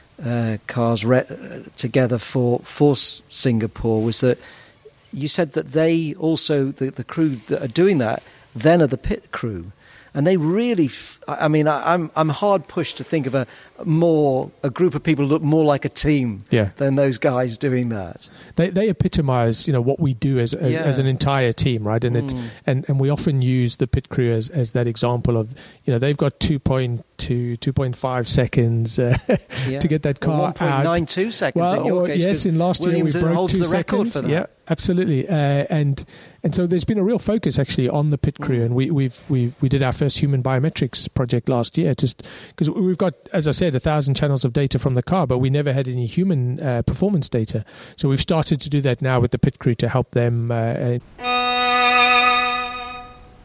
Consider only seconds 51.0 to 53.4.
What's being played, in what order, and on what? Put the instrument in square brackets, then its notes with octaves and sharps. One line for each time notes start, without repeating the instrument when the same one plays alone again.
[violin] B3 D#6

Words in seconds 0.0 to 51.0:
uh, cars re- together for for Singapore was that you said that they also the, the crew that are doing that then are the pit crew and they really. I mean, I, am I'm hard pushed to think of a more a group of people look more like a team yeah. than those guys doing that. They they epitomise you know what we do as as, yeah. as an entire team, right? And mm. it and and we often use the pit crew as as that example of you know they've got two point point five seconds uh, yeah. to get that car nine two seconds. Well, in your case, yes, in last Williams year we broke two seconds. Yeah, absolutely. Uh, and and so there's been a real focus actually on the pit crew, mm. and we we've we we did our first human biometrics project last year, just because we've got, as I said, a thousand channels of data from the car, but we never had any human uh, performance data. So we've started to do that now with the pit crew to help them uh,